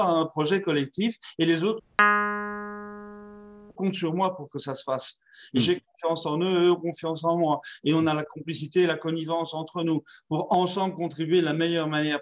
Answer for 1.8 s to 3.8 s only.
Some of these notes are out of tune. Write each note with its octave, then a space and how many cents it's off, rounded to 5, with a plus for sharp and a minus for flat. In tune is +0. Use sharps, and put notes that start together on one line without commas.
G#3 -10